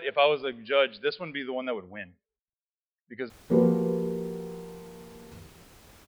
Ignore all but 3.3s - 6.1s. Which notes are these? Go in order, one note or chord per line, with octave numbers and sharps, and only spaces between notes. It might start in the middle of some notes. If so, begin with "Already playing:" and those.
F3 A#3 F#4 G4 B4